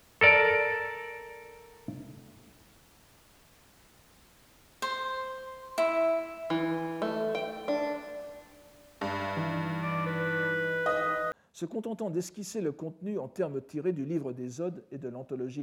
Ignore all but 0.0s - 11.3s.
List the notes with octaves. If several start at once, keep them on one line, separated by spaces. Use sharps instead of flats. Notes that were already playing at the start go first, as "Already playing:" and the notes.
A4 A#4 D5
C5
E4
E3
A3
G5
D4
G2 E5
E3 D#4
D5
B4
D#5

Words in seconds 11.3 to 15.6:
se contentant d'esquisser le contenu en termes tirés du livre des Odes et de l'anthologie